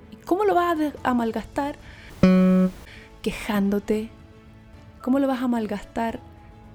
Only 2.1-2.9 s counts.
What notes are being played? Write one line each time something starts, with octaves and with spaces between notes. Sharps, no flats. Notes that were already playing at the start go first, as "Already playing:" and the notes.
F#3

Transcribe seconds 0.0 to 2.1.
¿cómo lo vas a, malgastar